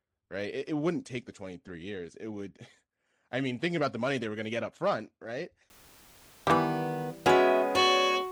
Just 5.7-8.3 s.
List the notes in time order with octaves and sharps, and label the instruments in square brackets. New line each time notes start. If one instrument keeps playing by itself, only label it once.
[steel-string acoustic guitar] D#3 B3 [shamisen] E3 G3
[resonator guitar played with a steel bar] G#3 B3 C#4 [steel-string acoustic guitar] F#4 E5
[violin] F#4 [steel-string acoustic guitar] C#5 D5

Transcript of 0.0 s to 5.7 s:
right? It, it wouldn't take the 23 years. It would, I mean, thinking about the money they were going to get up front, right?